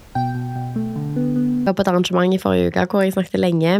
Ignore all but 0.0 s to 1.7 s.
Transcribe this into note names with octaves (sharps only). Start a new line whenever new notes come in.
B2 G5
B2
B2
A3
D3
B3
B3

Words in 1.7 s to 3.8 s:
var på et arrangement i forrige uke hvor jeg snakket lenge